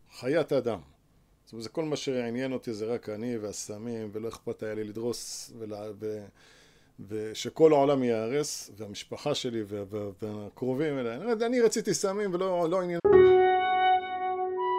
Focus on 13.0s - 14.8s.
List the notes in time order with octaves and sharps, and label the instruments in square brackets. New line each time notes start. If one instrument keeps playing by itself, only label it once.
[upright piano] G#4
[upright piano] F#4 [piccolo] F#5
[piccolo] B5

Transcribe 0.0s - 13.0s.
חיית אדם. זאת אומרת, זה כל מה שעניין אותי זה רק אני והסמים, ולא אכפת היה לי לדרוס, ולה, ו, ושכל העולם ייהרס, והמשפחה שלי והקרובים אליי. אני, אני רציתי סמים ולא לא עניין